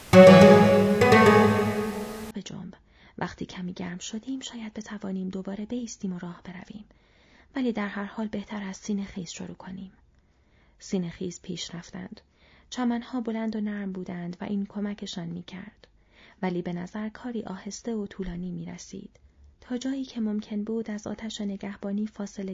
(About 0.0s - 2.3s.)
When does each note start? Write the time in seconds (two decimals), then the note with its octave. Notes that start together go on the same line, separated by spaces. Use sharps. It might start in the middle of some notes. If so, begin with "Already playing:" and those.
0.13 F#3
0.27 E3
0.41 G#3
1.01 B3
1.12 A3
1.26 G#3